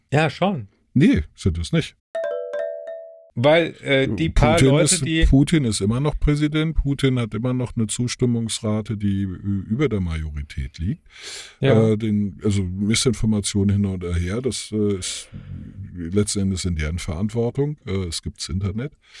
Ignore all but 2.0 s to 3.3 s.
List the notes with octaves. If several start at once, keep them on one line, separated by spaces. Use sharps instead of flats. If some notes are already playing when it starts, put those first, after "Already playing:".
E5
D5
B4
D5
E5
E5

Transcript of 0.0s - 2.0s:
Ja, schon. Nee, sind es nicht.